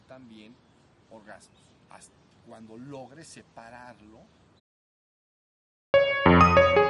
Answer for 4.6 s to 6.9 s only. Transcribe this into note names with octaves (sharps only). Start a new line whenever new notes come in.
C#5
F2
D#6
C#5
G#4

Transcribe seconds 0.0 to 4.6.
también orgasmos, hasta cuando logre separarlo